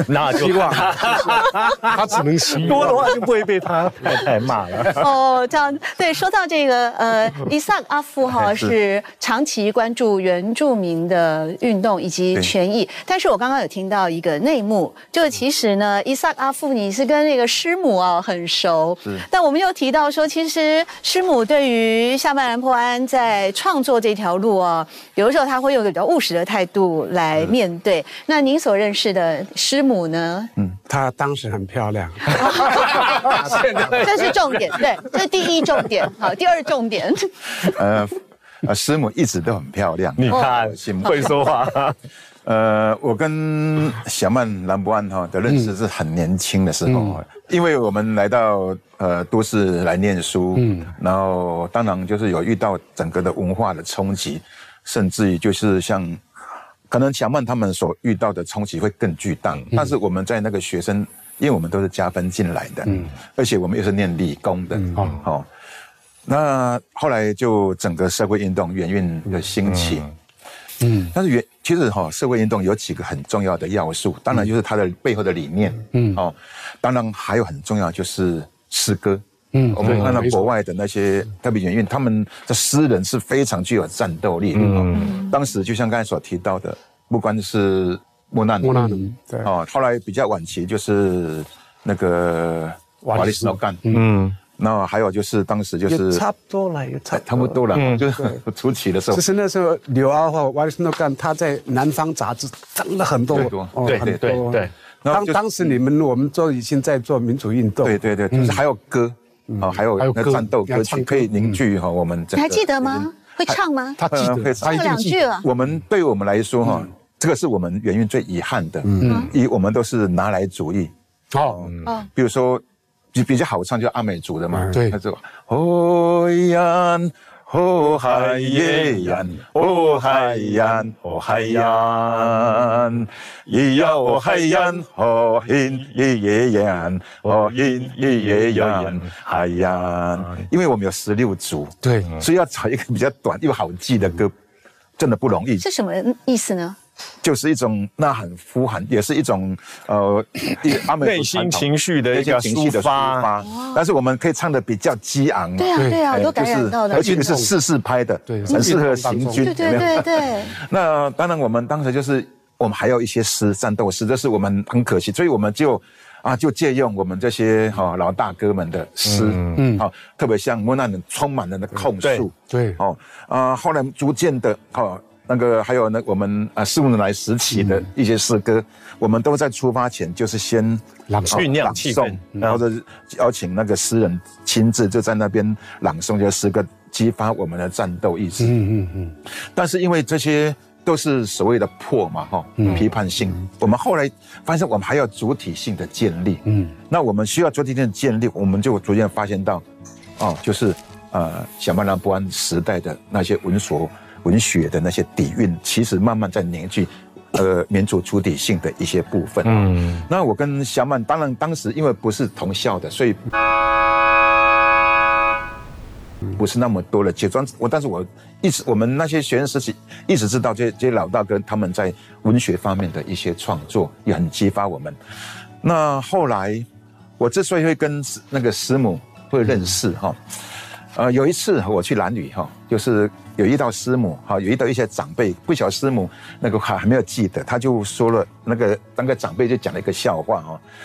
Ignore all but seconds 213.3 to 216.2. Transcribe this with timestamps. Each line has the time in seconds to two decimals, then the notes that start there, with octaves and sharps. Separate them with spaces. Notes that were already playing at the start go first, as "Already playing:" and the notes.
213.33 E4 C#5 G#5 D#6 F#6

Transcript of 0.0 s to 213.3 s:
那希望他只能希多的话就不会被他太太骂了。哦，这样对。说到这个呃，伊萨克阿夫哈是长期关注原住民的运动以及权益，但是我刚刚有听到一个内幕，就其实呢，伊萨克阿夫你是跟那个师母啊很熟，但我们又提到说，其实师母对于下半兰坡安在创作这条路啊。有的时候他会用一个比较务实的态度来面对。那您所认识的师母呢？嗯，她当时很漂亮。这是重点，对，这是第一重点。好，第二重点。呃，呃，师母一直都很漂亮。你看，会说话。呃，我跟小曼兰博安哈的认识是很年轻的时候，因为我们来到呃都市来念书，嗯，然后当然就是有遇到整个的文化的冲击。甚至于就是像，可能小曼他们所遇到的冲击会更巨大，但是我们在那个学生，因为我们都是加分进来的，嗯，而且我们又是念理工的，哦，那后来就整个社会运动元运的兴起，嗯，但是原其实哈社会运动有几个很重要的要素，当然就是它的背后的理念，嗯，哦，当然还有很重要就是诗歌。嗯，我们看到国外的那些特别演员，他们的诗人是非常具有战斗力的。嗯，当时就像刚才所提到的，不光是莫纳莫纳尼，对。哦，后来比较晚期就是那个瓦利斯诺干，嗯，那还有就是当时就是差不多了，也差差不多了，就是初期的时候。就，是那时候刘阿华、瓦利斯诺干他在《南方》杂志登了很多对多，对很对对对。然后就是当当时你们我们都已经在做民主运动，对对对，就是还有歌，啊，还有还有歌那战斗歌曲可以凝聚哈我们整个。你还记得吗？会唱吗？他记得，呃会唱两。句啊。我们对我们来说哈，这个是我们园运最遗憾的，嗯，一我们都是拿来主义，哦，哦，比如说 比比较好唱，就阿美族的嘛，对他说哦 yan。哦海耶 yan，哦海 yan，哦海 yan，咿呀哦海 yan，哦 hin 咿耶 yan，哦 hin 咿耶 yan，海 yan。因为我们有十六组，对，所以要找一个比较短又好记的歌，真的不容易。是什么意思呢？就是一种呐喊、呼喊，也是一种呃一阿美族内心情绪的一个情绪的抒抒发。发。但是我们可以唱的比较激昂，对啊，对。对啊，都感染到的。而且是四四拍的，对很适合行军，对对对对， 那当然，我们当时就是我们还有一些诗、战斗诗，这是我们很可惜，所以我们就啊就借用我们这些哈、老大哥们的诗，嗯，好、特别像莫那人充满了的控诉，对，哦啊、后来逐渐的哦。那个还有呢，我们啊四五年来时期的一些诗歌，我们都在出发前就是先朗诵朗诵，然后是邀请那个诗人亲自就在那边朗诵这些诗歌，激发我们的战斗意志。嗯嗯嗯，但是因为这些都是所谓的破嘛，哈，批判性，我们后来发现我们还要主体性的建立，嗯，那我们需要主体性的建立，我们就逐渐发现到，哦，就是呃小曼拉波安时代的那些文所文学的那些底蕴，其实慢慢在凝聚。呃，民族主体性的一些部分。嗯，那我跟小曼，当然当时因为不是同校的，所以